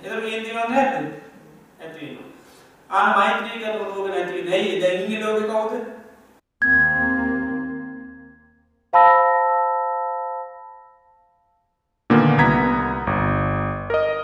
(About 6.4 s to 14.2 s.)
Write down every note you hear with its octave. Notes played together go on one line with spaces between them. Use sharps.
D#2 A#3 C4 G#6
C5 F5 A5 B5 E6 A#6
A#2 D3 D#3 A#3 B3
C2 B3 A#5 G#6 B6
G1
A#4 D#5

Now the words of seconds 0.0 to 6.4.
ඒතර කේන්ති වන්ද නැද්ද? ඇති වෙනවා. ආන මෛත්‍රී කරන රෝග නැති වෙන්නේ. ඇයි දැන් ඉන්නේ ලෝකේ කවුද?